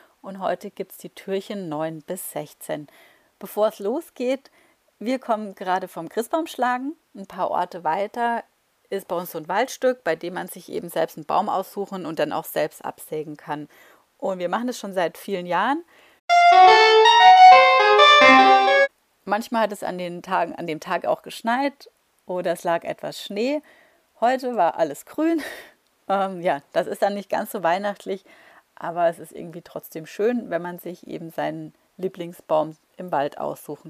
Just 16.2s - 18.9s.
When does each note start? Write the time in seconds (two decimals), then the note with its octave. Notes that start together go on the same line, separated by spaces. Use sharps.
16.29 F5
16.52 F#4
16.67 A4
17.05 A#5
17.20 F#5
17.36 F#5
17.51 C5
17.79 G#4
17.98 D5
18.21 C4
18.38 G4
18.67 C#5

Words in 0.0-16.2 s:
Und heute gibt es die Türchen 9 bis 16. Bevor es losgeht, wir kommen gerade vom Christbaumschlagen. Ein paar Orte weiter ist bei uns so ein Waldstück, bei dem man sich eben selbst einen Baum aussuchen und dann auch selbst absägen kann. Und wir machen das schon seit vielen Jahren.